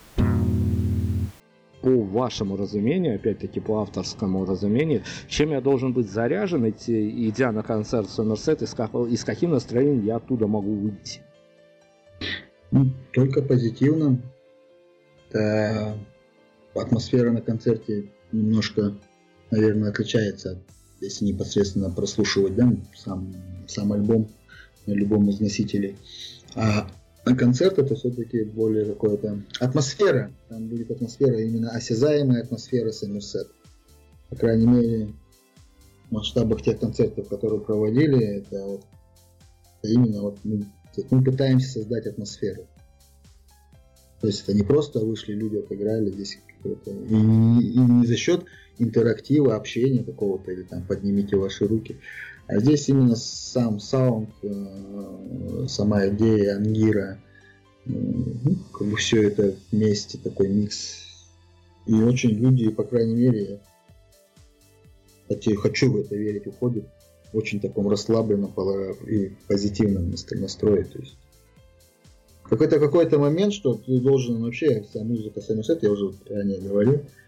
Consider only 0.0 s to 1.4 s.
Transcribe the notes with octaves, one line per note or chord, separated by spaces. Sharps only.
F2 G#2 B2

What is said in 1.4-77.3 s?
по вашему разумению, опять-таки по авторскому разумению, чем я должен быть заряжен, идти, идя на концерт Сомерсет, и с, как, и с каким настроением я оттуда могу выйти? Только позитивным. Да, атмосфера на концерте немножко, наверное, отличается, если непосредственно прослушивать да, сам, сам альбом на любом из носителей. А а концерт это все-таки более какое-то атмосфера. Там будет атмосфера, именно осязаемая атмосфера Сомерсет. По крайней мере, в масштабах тех концертов, которые проводили, это, вот, это именно вот мы, мы пытаемся создать атмосферу. То есть это не просто вышли люди, отыграли здесь какое-то... И, и, не за счет интерактива, общения какого-то, или там поднимите ваши руки. А здесь именно сам саунд, э, сама идея ангира, э, ну, как бы все это вместе, такой микс. И очень люди, по крайней мере, я хочу в это верить, уходят в очень таком расслабленном и позитивном настрое. То есть какой-то какой-то момент, что ты должен вообще, вся музыка, сами я уже ранее говорил,